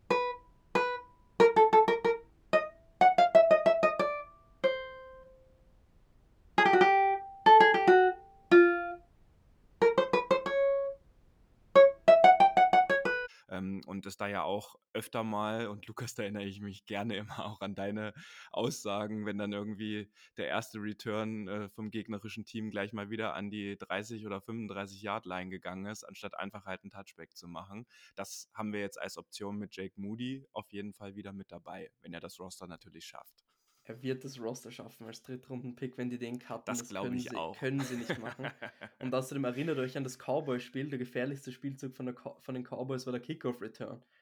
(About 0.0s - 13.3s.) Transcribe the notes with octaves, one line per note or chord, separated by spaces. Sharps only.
B4
B4
A#4
A4
A4
A#4
A#4
D#5
F#5
F5
E5
D#5
E5
D#5
D5
C5
G#4
G4
F#4
G4
A4
G#4
G4
F#4
F4
A#4
C5
B4
C5
C#5
C#5
E5
F#5
G5
F#5
F#5
C#5
B4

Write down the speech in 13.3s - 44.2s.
Ähm, und es da ja auch öfter mal, und Lukas, da erinnere ich mich gerne immer auch an deine Aussagen, wenn dann irgendwie der erste Return äh, vom gegnerischen Team gleich mal wieder an die 30 oder 35 Yard Line gegangen ist, anstatt einfach halt einen Touchback zu machen. Das haben wir jetzt als Option mit Jake Moody auf jeden Fall wieder mit dabei, wenn er das Roster natürlich schafft. Er wird das Roster schaffen als Drittrunden-Pick, wenn die den cutten. Das, das glaube ich sie, auch. Können sie nicht machen. Und außerdem erinnert euch an das Cowboy-Spiel. Der gefährlichste Spielzug von, der, von den Cowboys war der Kickoff-Return,